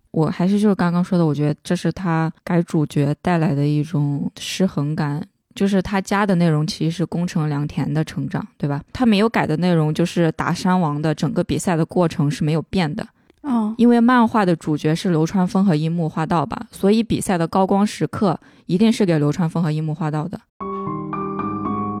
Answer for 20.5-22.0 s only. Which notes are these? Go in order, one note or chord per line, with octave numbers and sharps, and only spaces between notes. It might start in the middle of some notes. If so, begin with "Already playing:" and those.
G3 C#6
D#3 C6
G3 D6
G#2 D6
G#2 C#6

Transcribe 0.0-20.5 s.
我还是就是刚刚说的，我觉得这是他改主角带来的一种失衡感，就是他加的内容其实是宫城良田的成长，对吧？他没有改的内容就是打山王的整个比赛的过程是没有变的，嗯因为漫画的主角是流川枫和樱木花道吧，所以比赛的高光时刻一定是给流川枫和樱木花道的。